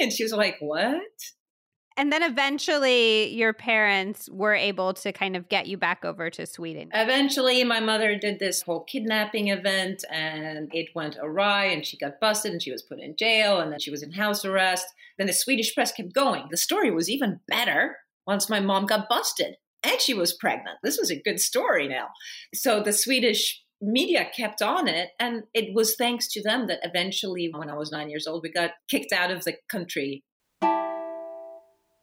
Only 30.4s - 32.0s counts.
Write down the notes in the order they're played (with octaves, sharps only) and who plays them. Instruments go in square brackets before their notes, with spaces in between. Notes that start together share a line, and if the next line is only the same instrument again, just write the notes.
[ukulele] E4 G4 A5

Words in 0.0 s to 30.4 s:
And she was like, What? And then eventually your parents were able to kind of get you back over to Sweden. Eventually, my mother did this whole kidnapping event and it went awry and she got busted and she was put in jail and then she was in house arrest. Then the Swedish press kept going. The story was even better once my mom got busted and she was pregnant. This was a good story now. So the Swedish media kept on it. And it was thanks to them that eventually, when I was nine years old, we got kicked out of the country